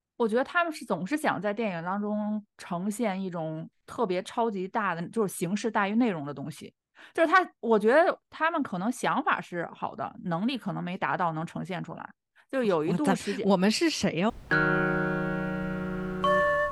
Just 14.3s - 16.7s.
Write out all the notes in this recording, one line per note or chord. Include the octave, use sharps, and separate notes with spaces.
D#3 F#3 F6 F#6 G#6
D5 C#6